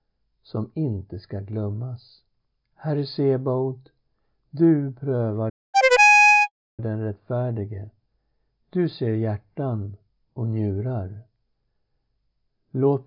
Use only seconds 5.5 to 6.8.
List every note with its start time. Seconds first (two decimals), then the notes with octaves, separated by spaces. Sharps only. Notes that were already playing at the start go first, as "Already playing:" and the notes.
5.75 G5
5.82 C5
5.90 B4
5.98 G#5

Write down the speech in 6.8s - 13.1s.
den rättfärdige. Du ser hjärtan och njurar. Låt